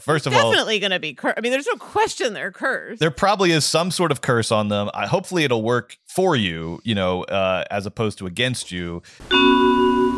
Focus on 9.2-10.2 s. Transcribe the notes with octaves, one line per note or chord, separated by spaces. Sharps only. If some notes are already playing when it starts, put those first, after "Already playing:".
B3 C#4 F#4